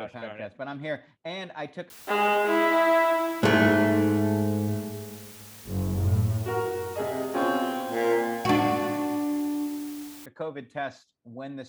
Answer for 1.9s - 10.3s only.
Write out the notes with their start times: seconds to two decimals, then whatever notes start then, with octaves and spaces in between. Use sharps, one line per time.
2.08 G#3
2.47 E4
3.43 G#2 A3
5.66 F#1
5.97 A2
6.46 F#4 A#4
6.96 C3 G#4 D#5
7.34 B2 C4 C#4 F4
7.89 A#2
8.45 D4 F#4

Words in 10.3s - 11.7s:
a COVID test when this